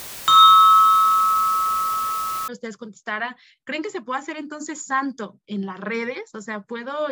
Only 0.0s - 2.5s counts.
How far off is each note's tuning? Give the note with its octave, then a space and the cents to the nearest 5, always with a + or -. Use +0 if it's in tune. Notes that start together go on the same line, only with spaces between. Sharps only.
C#6 +0 E6 -30